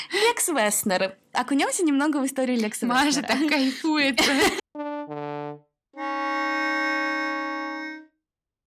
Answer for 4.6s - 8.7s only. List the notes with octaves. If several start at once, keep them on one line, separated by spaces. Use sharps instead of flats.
D4
D3
C#4 D#4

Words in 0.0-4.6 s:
Лекс Веснер. Окунемся немного в историю Лекса Маша Веснера. так кайфует